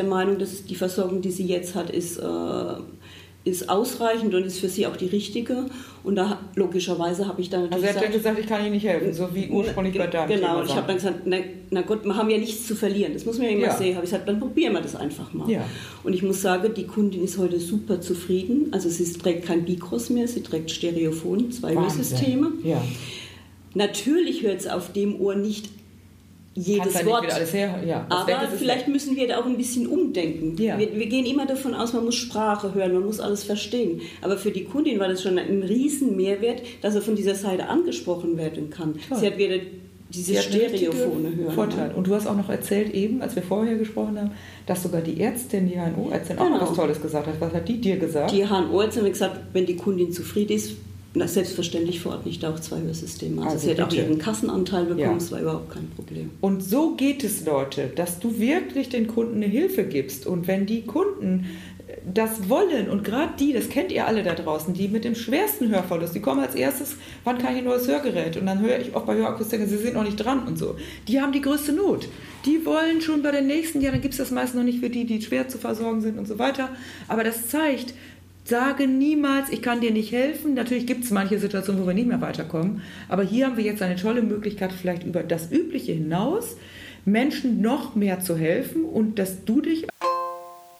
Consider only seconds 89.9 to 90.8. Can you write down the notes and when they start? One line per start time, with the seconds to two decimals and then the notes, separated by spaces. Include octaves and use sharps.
90.01 F3 C5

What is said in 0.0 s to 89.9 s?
der Meinung, dass die Versorgung, die sie jetzt hat, ist, äh, ist ausreichend und ist für sie auch die richtige. Und da logischerweise habe ich dann also natürlich er hat dann gesagt, ich kann Ihnen nicht helfen, so wie ursprünglich bei deinem Genau, ich habe dann gesagt, na, na Gott, wir haben ja nichts zu verlieren. Das muss man ja immer Ja. sehen. Habe ich gesagt, dann probieren wir das einfach mal. Ja. Und ich muss sagen, die Kundin ist heute super zufrieden. Also sie trägt kein Bicros mehr, sie trägt Stereophon, zwei Wahnsinn. Hörsysteme. Ja. Natürlich hört es auf dem Ohr nicht jedes Kannst Wort. her. Ja, Aber vielleicht weg. müssen wir da auch ein bisschen umdenken. Ja. Wir, wir gehen immer davon aus, man muss Sprache hören, man muss alles verstehen. Aber für die Kundin war das schon ein riesen Mehrwert, dass er von dieser Seite angesprochen werden kann. Toll. Sie hat wieder diese Sie Stereophone hören. Vorteil. Und du hast auch noch erzählt eben, als wir vorher gesprochen haben, dass sogar die Ärztin, die HNO-Ärztin, auch noch Genau. was Tolles gesagt hat. Was hat die dir gesagt? Die HNO-Ärztin hat gesagt, wenn die Kundin zufrieden ist, na, selbstverständlich verordne ich da auch zwei Hörsysteme. Also, Also sie hat auch ihren Kassenanteil bekommen, Ja. das war überhaupt kein Problem. Und so geht es, Leute, dass du wirklich den Kunden eine Hilfe gibst. Und wenn die Kunden das wollen und gerade die, das kennt ihr alle da draußen, die mit dem schwersten Hörverlust, die kommen als erstes, wann kann ich ein neues Hörgerät? Und dann höre ich auch bei Hörakustikern, sie sind noch nicht dran und so. Die haben die größte Not. Die wollen schon bei den nächsten Jahren, dann gibt es das meist noch nicht für die, die schwer zu versorgen sind und so weiter. Aber das zeigt, Sage niemals, ich kann dir nicht helfen. Natürlich gibt es manche Situationen, wo wir nicht mehr weiterkommen. Aber hier haben wir jetzt eine tolle Möglichkeit, vielleicht über das Übliche hinaus Menschen noch mehr zu helfen und dass du dich